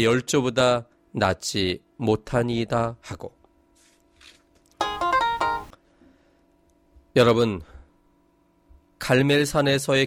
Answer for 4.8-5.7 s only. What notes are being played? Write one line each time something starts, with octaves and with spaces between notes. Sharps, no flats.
D#3 G#3 G#4
F4
C5
A#4
D#3 G#3 A#4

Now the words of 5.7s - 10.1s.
여러분 갈멜산에서의